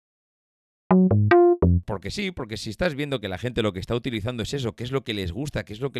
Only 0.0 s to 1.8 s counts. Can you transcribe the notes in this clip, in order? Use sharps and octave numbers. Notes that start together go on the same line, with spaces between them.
F#3
G#2
F4
F2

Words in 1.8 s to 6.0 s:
porque sí, porque si estás viendo que la gente lo que está utilizando es eso, que es lo que les gusta, que es lo que